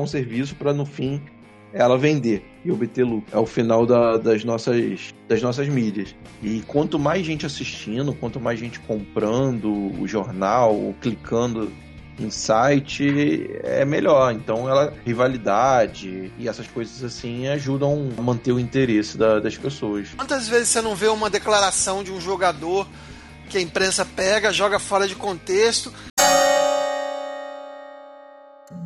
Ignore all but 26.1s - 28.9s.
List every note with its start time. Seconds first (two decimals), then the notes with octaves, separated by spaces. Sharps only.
26.18 C#4 D#4 D5 F#5 G5 A#5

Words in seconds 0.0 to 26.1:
um serviço para no fim ela vender e obter lucro. É o final da- das, nossas, das nossas mídias. E quanto mais gente assistindo, quanto mais gente comprando o jornal, ou clicando site, é melhor. Então, ela rivalidade e essas coisas assim ajudam a manter o interesse da- das pessoas. Quantas vezes você não vê uma declaração de um jogador que a imprensa pega, joga fora de contexto,